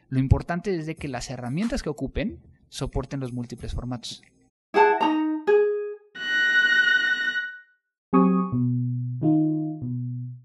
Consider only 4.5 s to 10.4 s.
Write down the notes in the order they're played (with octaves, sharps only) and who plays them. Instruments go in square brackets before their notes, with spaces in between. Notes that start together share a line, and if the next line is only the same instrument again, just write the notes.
[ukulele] E4 G#4 F#5 A5
D#4 A#5
G#4
[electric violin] F#6 A#6
[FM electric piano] F#3 C4 G4 G#5 C#6 D#6
B2
D#3 D#4 F4
B2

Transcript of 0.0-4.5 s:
Lo importante es de que las herramientas que ocupen soporten los múltiples formatos.